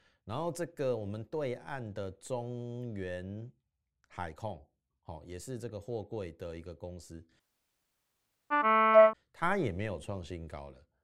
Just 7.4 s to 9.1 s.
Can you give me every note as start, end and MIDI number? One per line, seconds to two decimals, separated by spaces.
8.51 8.60 62
8.63 9.08 57
8.95 9.05 76